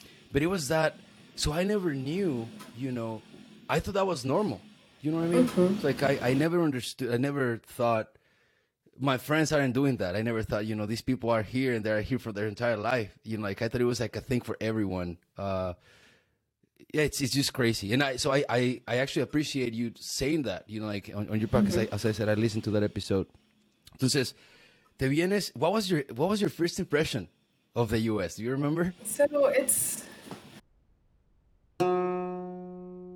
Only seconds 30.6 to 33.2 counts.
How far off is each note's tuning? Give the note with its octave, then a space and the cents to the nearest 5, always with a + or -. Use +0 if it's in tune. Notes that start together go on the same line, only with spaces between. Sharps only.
F#3 -40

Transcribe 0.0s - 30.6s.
But it was that, so I never knew, you know, I thought that was normal. You know what I mean? It's like I, I never understood, I never thought my friends aren't doing that. I never thought, you know, these people are here and they're here for their entire life. You know, like I thought it was like a thing for everyone. Uh, yeah, it's, it's just crazy. And I, so I, I, I actually appreciate you saying that, you know, like on, on your podcast, I, as I said, I listened to that episode. Entonces, te vienes, what was your, what was your first impression of the US? Do you remember? So it's,